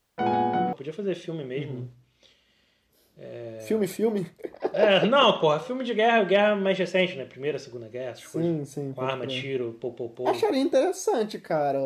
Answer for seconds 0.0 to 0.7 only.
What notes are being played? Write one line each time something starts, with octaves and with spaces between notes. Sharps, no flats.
A#2 G#3 B3 F#5
G#5
F#5
D3 F#3 B3 F#5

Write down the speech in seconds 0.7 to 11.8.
Podia fazer filme mesmo. Uhum. Filme, filme. É, não, porra, filme de guerra, guerra mais recente, né? Primeira, Segunda Guerra, essas coisas. Sim, sim. Com arma, tiro, pô, pô, pô. Acharia interessante, cara.